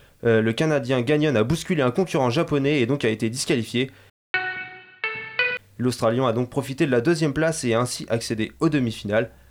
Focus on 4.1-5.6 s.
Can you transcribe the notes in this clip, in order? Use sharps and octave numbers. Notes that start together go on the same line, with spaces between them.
F#4
A4
B4